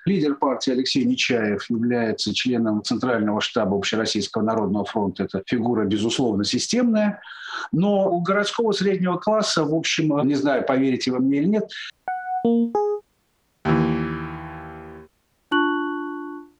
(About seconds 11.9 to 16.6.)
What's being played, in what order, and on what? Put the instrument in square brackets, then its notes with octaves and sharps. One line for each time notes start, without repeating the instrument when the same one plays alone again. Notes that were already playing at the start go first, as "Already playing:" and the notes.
[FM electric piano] F#5
A#3
G#4
[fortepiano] D#2 E3
[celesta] D4 F4 A5 C#6 F#6 F#7